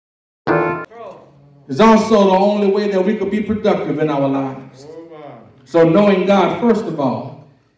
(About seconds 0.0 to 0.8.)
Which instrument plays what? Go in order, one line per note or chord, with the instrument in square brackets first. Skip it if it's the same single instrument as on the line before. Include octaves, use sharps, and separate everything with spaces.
[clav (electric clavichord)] E2 D#3 D4 [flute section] F4 A4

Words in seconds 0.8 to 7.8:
It's also the only way that we could be productive in our lives. So knowing God, first of all,